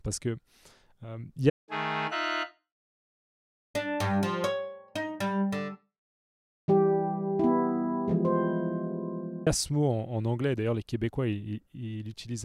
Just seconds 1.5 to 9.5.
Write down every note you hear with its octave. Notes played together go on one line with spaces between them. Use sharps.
D#3 A3 G#4
D#4 F4 E5 F#6
D4
G2
F3
C#5
D#4
G3
D3
E3 G3 G4
B3 E4
E3 F3 G#3
C5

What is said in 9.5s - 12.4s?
a ce mot en, anglais, d'ailleurs les Québécois ils l'utilisent